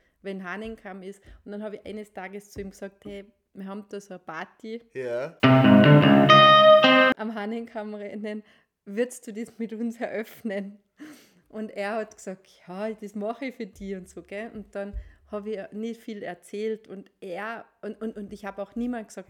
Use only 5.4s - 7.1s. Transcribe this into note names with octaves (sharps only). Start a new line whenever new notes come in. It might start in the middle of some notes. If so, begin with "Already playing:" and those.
C3
G#2
D3
C#2
D#5
C4